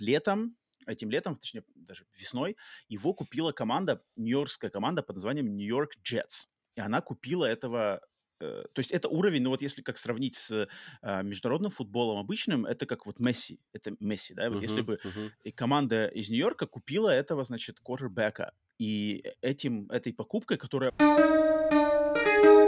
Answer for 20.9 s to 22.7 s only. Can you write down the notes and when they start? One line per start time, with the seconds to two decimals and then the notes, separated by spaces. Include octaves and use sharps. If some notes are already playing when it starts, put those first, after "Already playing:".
20.99 D4
21.17 D#4
21.71 D4
22.15 A#4
22.25 G#4
22.43 D#4